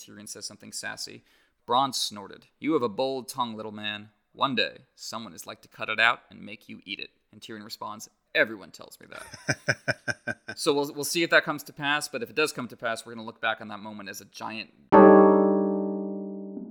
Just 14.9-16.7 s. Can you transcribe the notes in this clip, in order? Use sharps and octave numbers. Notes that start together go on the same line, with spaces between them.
G3 D4 D#4 A4 C#5